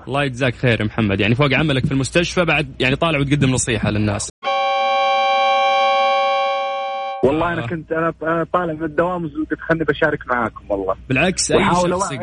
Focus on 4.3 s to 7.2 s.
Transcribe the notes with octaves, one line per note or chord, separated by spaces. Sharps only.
C#5 G5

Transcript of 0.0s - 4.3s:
الله يجزاك خير يا محمد. يعني فوق عملك في المستشفى بعد يعني طالع وتقدم نصيحة للناس.